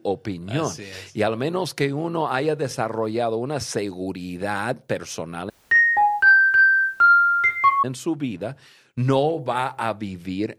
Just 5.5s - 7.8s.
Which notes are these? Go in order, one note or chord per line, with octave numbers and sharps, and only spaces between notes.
A#6
G#5
G6
G6
F6
C7
C#6